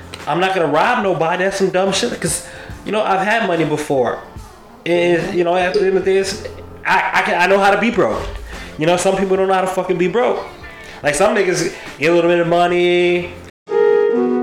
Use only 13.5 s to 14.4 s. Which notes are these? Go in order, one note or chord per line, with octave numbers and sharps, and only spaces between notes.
G#4 A#4
B3 F#4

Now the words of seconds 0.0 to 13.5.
I'm not gonna rob nobody. That's some dumb shit. Cause you know I've had money before. Is you know at the end of the day, I I can I know how to be broke. You know some people don't know how to fucking be broke. Like some niggas get a little bit of money.